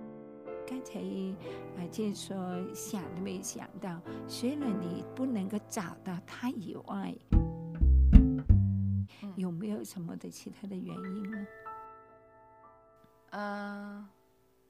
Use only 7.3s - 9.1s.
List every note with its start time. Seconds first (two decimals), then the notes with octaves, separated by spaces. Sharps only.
7.32 E3 D4
7.81 C2
8.13 D3 C4
8.49 G2